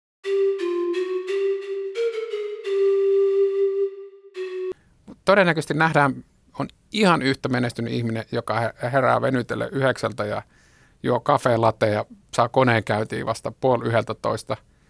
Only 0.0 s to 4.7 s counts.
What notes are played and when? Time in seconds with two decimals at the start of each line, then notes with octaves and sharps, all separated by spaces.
0.24 G4
0.59 F4
0.93 F#4
1.27 G4
1.62 G4
1.95 A#4
2.13 A4
2.30 G#4
2.64 G4
4.35 F#4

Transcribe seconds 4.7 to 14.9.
Todennäköisesti nähdään, on ihan yhtä menestynyt ihminen, joka herää venytelle yhdeksältä ja– juo kafe latte ja saa koneen käyntiin vasta puoli yhdeltä toista,